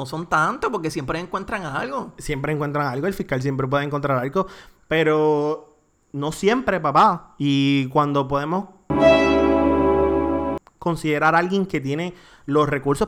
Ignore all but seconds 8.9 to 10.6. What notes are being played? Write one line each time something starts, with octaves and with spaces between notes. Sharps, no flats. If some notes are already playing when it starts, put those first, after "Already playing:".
Already playing: D2 D3 G3 C#4 E4
E5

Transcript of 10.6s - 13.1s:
considerar a alguien que tiene los recursos